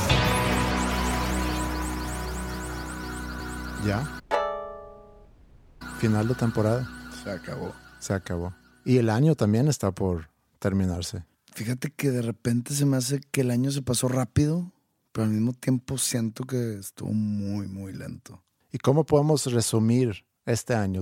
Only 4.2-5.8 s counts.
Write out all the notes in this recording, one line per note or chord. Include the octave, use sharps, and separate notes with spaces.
G#3 A4 D5 E5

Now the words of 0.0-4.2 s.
Ya,